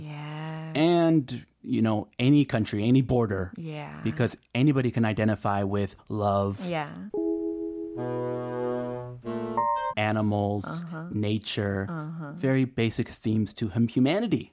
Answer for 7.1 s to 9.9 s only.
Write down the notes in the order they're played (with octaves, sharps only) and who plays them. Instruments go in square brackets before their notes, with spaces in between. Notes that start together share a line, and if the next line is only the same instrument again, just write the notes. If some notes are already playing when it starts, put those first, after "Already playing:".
[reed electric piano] E4 G#4
[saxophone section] B2
A#2 A3
[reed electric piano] D5 A#5 C6
[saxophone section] C5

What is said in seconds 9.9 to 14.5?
animals, nature, very basic themes to hum- humanity.